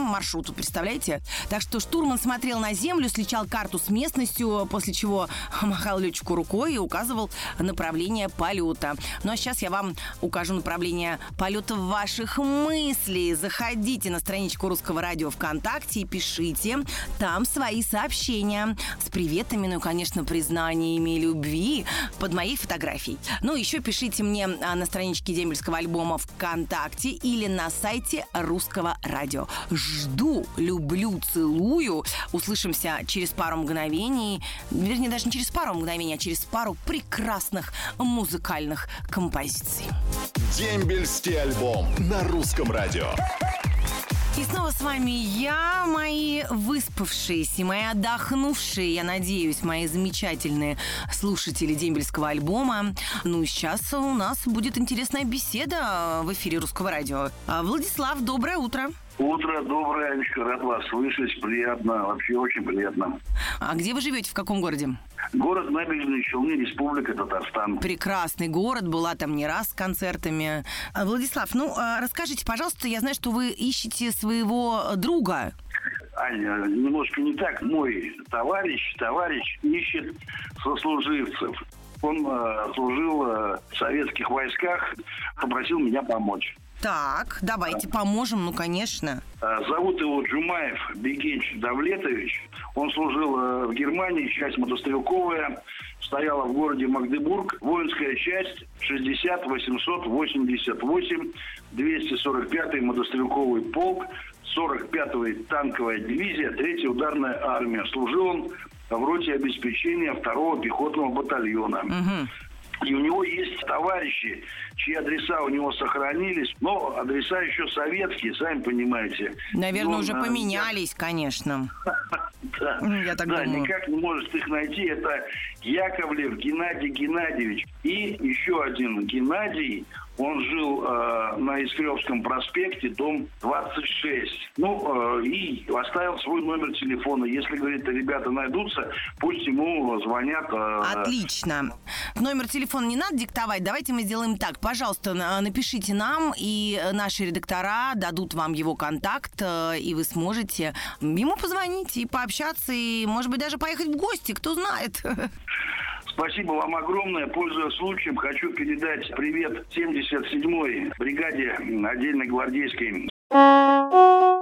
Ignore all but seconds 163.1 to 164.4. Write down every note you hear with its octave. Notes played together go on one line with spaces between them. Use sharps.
C#4
F#4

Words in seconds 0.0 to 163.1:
маршрут. Представляете? Так что штурман смотрел на землю, сличал карту с местностью, после чего махал летчику рукой и указывал направление полета. Ну а сейчас я вам укажу направление полета ваших мыслей. Заходите на страничку Русского радио ВКонтакте и пишите там свои сообщения с приветами, ну и, конечно, признаниями любви под моей фотографией. Ну, еще пишите мне а, на страничке Дембельского альбома ВКонтакте или на сайте Русского радио. Жду, люблю, целую. Услышимся через пару мгновений. Вернее, даже не через пару мгновений, а через пару прекрасных музыкальных композиций. Дембельский альбом на русском радио. И снова с вами я, мои выспавшиеся, мои отдохнувшие, я надеюсь, мои замечательные слушатели дембельского альбома. Ну, сейчас у нас будет интересная беседа в эфире Русского радио. А, Владислав, доброе утро. Утро доброе, Анечка, рад вас слышать, приятно, вообще очень приятно. А где вы живете, в каком городе? Город Набережные Челны, Республика Татарстан. Прекрасный город, была там не раз с концертами. А, Владислав, ну, а, расскажите, пожалуйста, я знаю, что вы ищете своего друга. Аня, немножко не так. Мой товарищ, товарищ ищет сослуживцев. Он э, служил э, в советских войсках, попросил меня помочь. Так, давайте поможем, ну, конечно. Э, Зовут его Джумаев Бегенч Давлетович. Он служил э, в Германии, часть мотострелковая, стояла в городе Магдебург. Воинская часть 60 888 245 мотострелковый полк, 45-я танковая дивизия, 3-я ударная армия. Служил он в роте обеспечения 2-го пехотного батальона. И у него есть товарищи, чьи адреса у него сохранились, но адреса еще советские, сами понимаете. Наверное, Он, уже э, поменялись, конечно. Да, Я так да, думаю. никак не может их найти. Это Яковлев Геннадий Геннадьевич. И еще один Геннадий, он жил э, на Искревском проспекте, дом 26. Ну, э, и оставил свой номер телефона. Если, говорит, ребята найдутся, пусть ему звонят. э, Отлично. Номер телефона не надо диктовать. Давайте мы сделаем так. Пожалуйста, на- напишите нам, и наши редактора дадут вам его контакт, э, и вы сможете ему позвонить и пообщаться, и, может быть, даже поехать в гости, кто знает. Спасибо вам огромное. Пользуясь случаем, хочу передать привет 77-й бригаде отдельной гвардейской